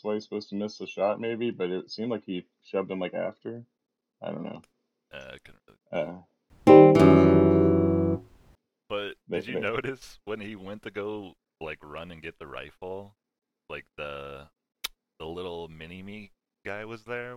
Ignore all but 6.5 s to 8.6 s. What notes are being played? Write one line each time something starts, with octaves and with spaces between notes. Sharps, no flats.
D#3 G3 C4
F#2 E3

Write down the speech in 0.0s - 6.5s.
why he's supposed to miss the shot maybe, but it seemed like he shoved him like after. I don't know. Uh, couldn't really Uh,